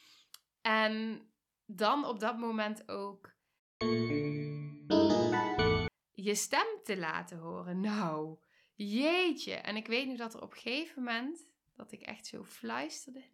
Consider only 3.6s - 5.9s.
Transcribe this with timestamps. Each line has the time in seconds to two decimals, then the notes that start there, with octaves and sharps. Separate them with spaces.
3.81 A#2 A3 C#6 C#7
4.10 D3
4.90 G2 G#3 A3 D#4 E4
5.09 A#2 A#3 D#4 G#4
5.32 F#5 A5 B5
5.58 G#1 E2 A3 D6 F#6 C#7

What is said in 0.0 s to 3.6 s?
En dan op dat moment ook